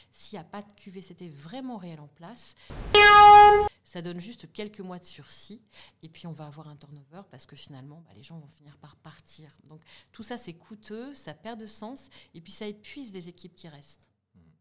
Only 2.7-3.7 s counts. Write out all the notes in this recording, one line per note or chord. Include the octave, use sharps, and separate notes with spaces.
G#4